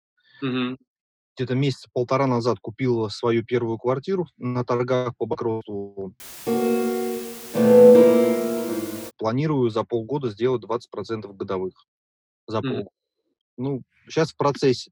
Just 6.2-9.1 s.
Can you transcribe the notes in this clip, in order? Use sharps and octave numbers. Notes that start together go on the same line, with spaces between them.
A#3 F#4
A#2 E3 G#3 A3 B3 C4
A#3 E4 F4 G#4
G#2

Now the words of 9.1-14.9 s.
Планирую за полгода сделать 20% годовых. За mm. полгода. Ну, сейчас в процессе.